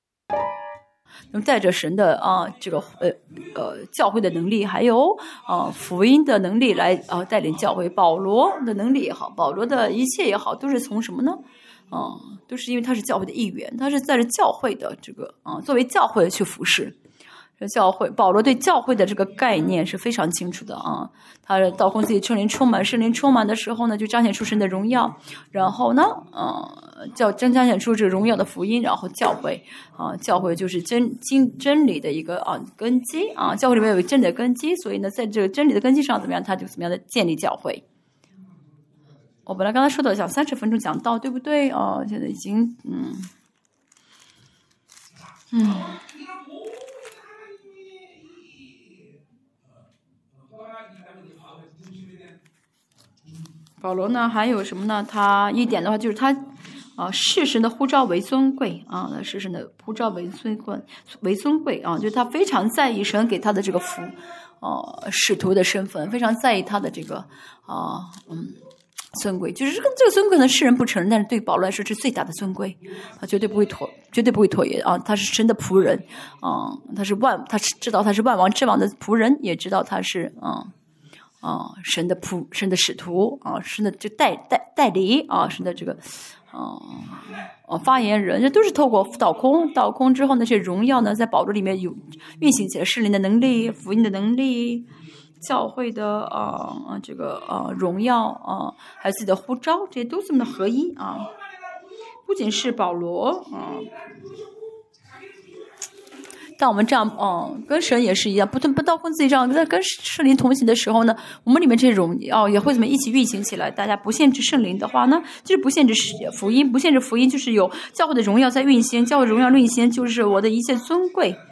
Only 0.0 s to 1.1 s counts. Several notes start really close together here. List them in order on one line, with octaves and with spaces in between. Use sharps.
G#5 D5 A#5 B5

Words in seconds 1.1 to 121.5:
那么带着神的啊这个呃呃教会的能力，还有啊福音的能力来啊带领教会。保罗的能力也好，保罗的一切也好，都是从什么呢？啊，都是因为他是教会的一员，他是在着教会的这个啊，作为教会去服侍。教会，保罗对教会的这个概念是非常清楚的啊。他道空自己圣灵充满，圣灵充满的时候呢，就彰显出神的荣耀。然后呢，呃，叫真彰显出这个荣耀的福音。然后教会啊，教会就是真经真理的一个啊根基啊。教会里面有真理的根基，所以呢，在这个真理的根基上怎么样，他就怎么样的建立教会。我本来刚才说的讲三十分钟讲到，对不对？哦，现在已经嗯嗯。保罗呢，还有什么呢？他一点的话就是他啊，世神的呼召为尊贵啊，世神的呼召为尊贵，为尊贵啊，就是他非常在意神给他的这个福，呃，使徒的身份，非常在意他的这个啊，嗯。尊贵，就是这个这个尊贵呢，世人不承认，但是对保罗来说是最大的尊贵，他绝对不会妥，绝对不会妥协啊！他是神的仆人啊，他是万，他是知道他是万王之王的仆人，也知道他是啊啊神的仆，神的使徒啊，神的这代代代理啊，神的这个啊啊发言人，这都是透过倒空，倒空之后那些荣耀呢，在保罗里面有运行起来，圣灵的能力，福音的能力。教会的啊这个啊荣耀啊，还有自己的呼召，这些都这么的合一啊。不仅是保罗啊，当我们这样嗯，跟神也是一样，不不到跟自己这样在跟圣灵同行的时候呢，我们里面这种哦也会怎么一起运行起来？大家不限制圣灵的话呢，就是不限制福音，不限制福音，就是有教会的荣耀在运行，教会荣耀运行就是我的一切尊贵，